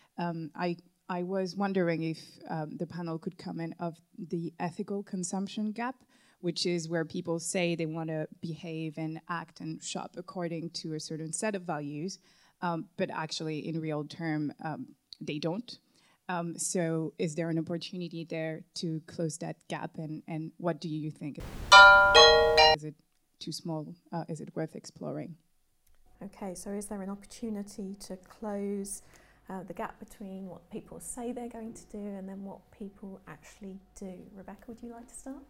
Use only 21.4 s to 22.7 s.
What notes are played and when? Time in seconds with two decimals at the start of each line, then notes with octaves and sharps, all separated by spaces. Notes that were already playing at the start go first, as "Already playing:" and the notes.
21.72 D5 G5 B5 D6 F6
22.15 A#4 D#5 G#5 C#6
22.58 D#5 G5 A#5